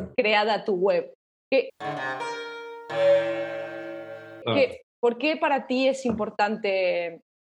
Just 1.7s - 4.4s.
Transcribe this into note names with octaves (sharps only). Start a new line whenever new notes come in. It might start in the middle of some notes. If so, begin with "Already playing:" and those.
G#2 D3
C3
A#4
A2 D#3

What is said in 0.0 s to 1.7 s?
creada tu web.